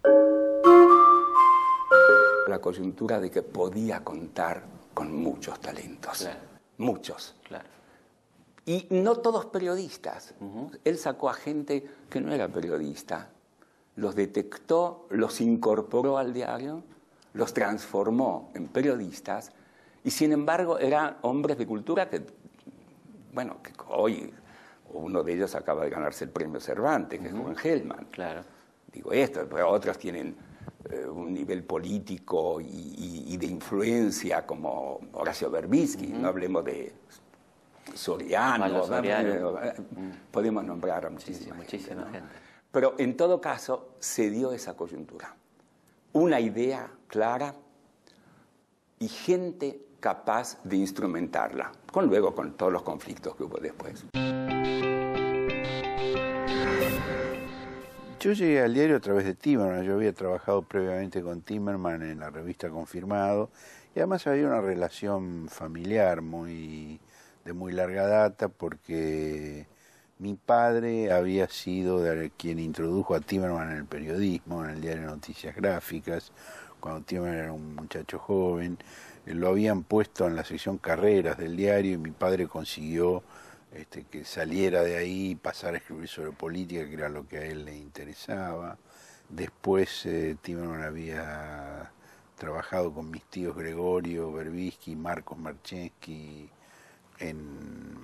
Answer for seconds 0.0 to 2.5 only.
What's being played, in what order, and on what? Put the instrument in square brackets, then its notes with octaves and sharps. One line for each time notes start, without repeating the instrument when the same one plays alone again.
[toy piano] D#4 G#4 C#5
[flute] F4 [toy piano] C#6 E6
[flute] D6
C6
[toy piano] C5 E6 [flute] F6
[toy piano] G#4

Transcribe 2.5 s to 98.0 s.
la coyuntura de que podía contar con muchos talentos. Muchos. Claro. Y no todos periodistas. Él sacó a gente que no era periodista, los detectó, los incorporó al diario, los transformó en periodistas y sin embargo eran hombres de cultura que, bueno, que hoy uno de ellos acaba de ganarse el premio Cervantes, que es Juan Gelman. Claro. Digo esto, pero otros tienen eh, un nivel político y, de influencia como Horacio Berbisky, no hablemos de Soriano, podemos nombrar a muchísima, muchísima gente. Pero en todo caso se dio esa coyuntura. Una idea clara y gente capaz de instrumentarla, con luego con todos los conflictos que hubo después. Yo llegué al diario a través de Timerman, yo había trabajado previamente con Timerman en la revista Confirmado y además había una relación familiar muy de muy larga data porque mi padre había sido quien introdujo a Timerman en el periodismo, en el diario Noticias Gráficas, cuando Timerman era un muchacho joven. Lo habían puesto en la sección carreras del diario y mi padre consiguió este, que saliera de ahí y pasara a escribir sobre política, que era lo que a él le interesaba. Después eh, Timerman había trabajado con mis tíos Gregorio Berbisky, Marcos Marchensky, en